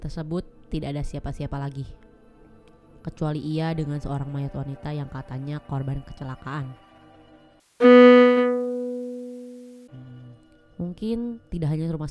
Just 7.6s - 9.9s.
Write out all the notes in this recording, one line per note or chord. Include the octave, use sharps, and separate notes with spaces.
B3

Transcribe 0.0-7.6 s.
tersebut tidak ada siapa-siapa lagi. Kecuali ia dengan seorang mayat wanita yang katanya korban kecelakaan.